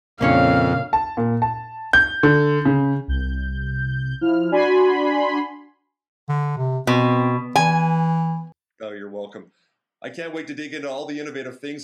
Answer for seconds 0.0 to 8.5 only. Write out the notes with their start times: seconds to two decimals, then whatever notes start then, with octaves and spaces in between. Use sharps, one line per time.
0.21 F2 A#2 C#3 A#3 C#4 D4 C#5 F5
0.93 A5
1.17 A#2
1.42 A5
1.93 G6
2.23 D3
2.65 C#3
3.08 C2 G6
4.21 F3 E4 F6
4.51 D4 F#4 D5 G#5 B5 C6
6.29 D3
6.57 C3
6.87 B2 C4
7.56 E3 G#5